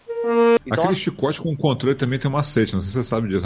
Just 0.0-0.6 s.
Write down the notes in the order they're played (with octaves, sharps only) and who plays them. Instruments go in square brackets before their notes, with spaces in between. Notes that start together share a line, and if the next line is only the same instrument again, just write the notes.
[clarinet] A#4
[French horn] A#3